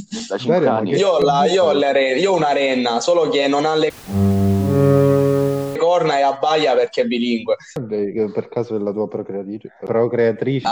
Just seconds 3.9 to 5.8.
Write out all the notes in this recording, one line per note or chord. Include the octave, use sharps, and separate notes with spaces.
G2
C#3